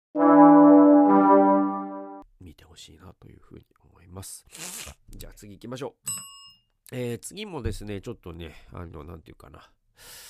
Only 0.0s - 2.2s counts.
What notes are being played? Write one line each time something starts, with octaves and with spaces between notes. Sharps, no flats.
E3 D4
E3
G3 D4